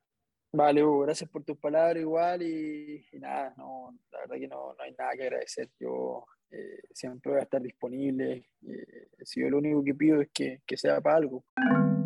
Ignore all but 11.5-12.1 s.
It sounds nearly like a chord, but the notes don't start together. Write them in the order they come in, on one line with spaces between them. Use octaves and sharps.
C4 B3 G#3 D#3 G3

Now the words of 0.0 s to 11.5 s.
Vale, Hugo, gracias por tus palabras igual y, nada, no, la verdad que no, no, hay nada que agradecer. Yo eh, siempre voy a estar disponible. si yo lo único que pido es que, que sea para algo,